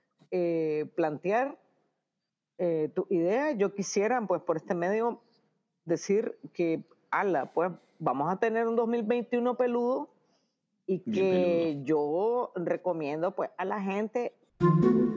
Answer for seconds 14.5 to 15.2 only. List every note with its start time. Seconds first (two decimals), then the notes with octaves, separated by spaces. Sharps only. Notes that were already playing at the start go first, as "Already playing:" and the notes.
14.61 D#3 F3 F4
14.82 A3 B3 F#4
14.98 B3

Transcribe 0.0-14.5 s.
eh, plantear tu idea. Yo quisiera, pues, por este medio, decir que, ala, pues, vamos a tener un 2021 peludo y que yo recomiendo, pues, a la gente